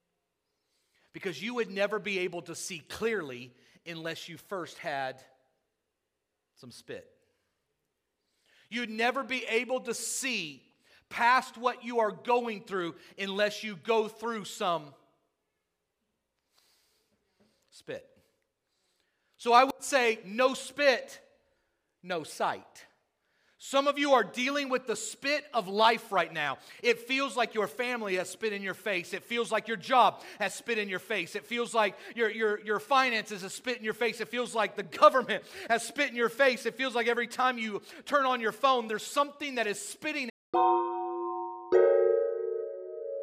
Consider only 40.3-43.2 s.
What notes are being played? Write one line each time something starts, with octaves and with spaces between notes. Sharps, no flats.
F4 F#5 A#5 C6
F#4 A4 A#4 C#5 D#5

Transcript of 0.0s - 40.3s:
Because you would never be able to see clearly unless you first had some spit. You'd never be able to see past what you are going through unless you go through some spit. So I would say no spit, no sight. Some of you are dealing with the spit of life right now. It feels like your family has spit in your face. It feels like your job has spit in your face. It feels like your, your, your finances have spit in your face. It feels like the government has spit in your face. It feels like every time you turn on your phone, there's something that is spitting